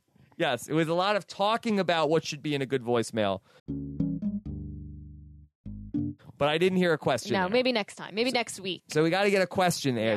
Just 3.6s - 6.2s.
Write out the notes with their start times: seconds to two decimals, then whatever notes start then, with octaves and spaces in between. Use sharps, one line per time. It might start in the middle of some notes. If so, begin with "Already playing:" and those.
3.68 D2 C#4
4.00 A#1 E3 G3 C#4
4.22 G#1 G3 G#3
4.45 D2 G2
5.66 G#1
5.94 G2 C#3 A#3 D4